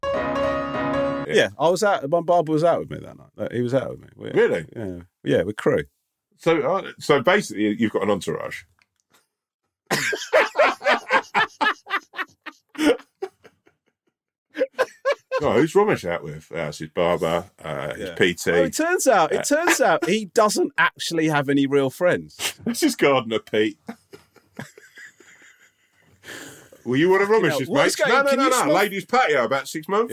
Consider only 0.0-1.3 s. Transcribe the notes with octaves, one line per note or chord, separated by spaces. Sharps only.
C#5
C#2 C#3 G#3 B3 D#5
C#5
D#5
C#2 C#3 G#3 B3 D#5
C#5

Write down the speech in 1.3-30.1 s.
yeah, yeah. I was out. My barber was out with me that night. He was out with me. We- Really? Yeah, yeah, with crew. So, uh, so basically, you've got an entourage. oh, who's Romesh out with? Uh, it's his barber, uh, his PT. Oh, it turns out, it turns out he doesn't actually have any real friends. That's his gardener, Pete. Well, you want of hell, Romesh's what's going- No, no, no, no. smell- Ladies' patio about six months